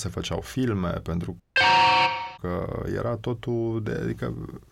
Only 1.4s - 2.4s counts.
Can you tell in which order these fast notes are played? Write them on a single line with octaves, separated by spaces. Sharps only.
C5 F#5 A#5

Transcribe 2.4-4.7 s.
că era totul de, adică